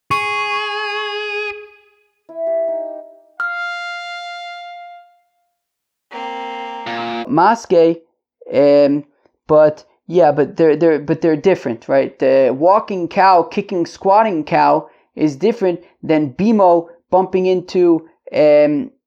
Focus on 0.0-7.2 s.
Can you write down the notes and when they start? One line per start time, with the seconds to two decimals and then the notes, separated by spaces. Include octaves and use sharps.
0.11 G#4 C#6
2.29 E4
2.47 G4
2.68 D#4
3.40 F5 F6
6.11 A#3 C4
6.87 A#2